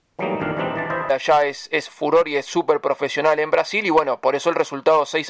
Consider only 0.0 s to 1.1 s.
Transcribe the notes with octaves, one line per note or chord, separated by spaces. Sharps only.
E3 F#3 G3 A3 A#3 D#4
A1 F2 D#3 D4 F5
E3 G3 C4 D4 D#4
E3 D5 A5
E4 C5 D#5 E5